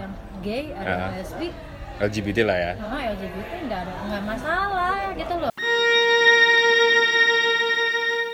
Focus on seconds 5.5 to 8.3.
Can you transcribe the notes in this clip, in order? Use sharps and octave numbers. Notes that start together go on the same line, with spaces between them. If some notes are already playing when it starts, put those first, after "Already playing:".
A#4 A#6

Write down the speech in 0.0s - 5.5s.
yang gay ada Ah. lesbi LGBT lah ya Nah, LGBT nggak ada nggak masalah gitu loh.